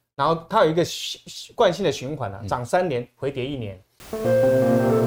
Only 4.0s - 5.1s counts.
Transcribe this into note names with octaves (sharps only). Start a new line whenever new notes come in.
A3
A#2 A#3 C5
C3 C4
A#2 A#3
C3 C4
A4